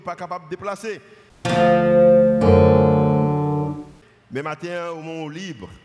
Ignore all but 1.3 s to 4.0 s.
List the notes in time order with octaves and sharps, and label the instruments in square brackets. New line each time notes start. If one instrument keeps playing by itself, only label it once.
[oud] D2 F3
[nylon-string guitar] F#2 D3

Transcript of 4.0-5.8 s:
Mais matin, au monde libre.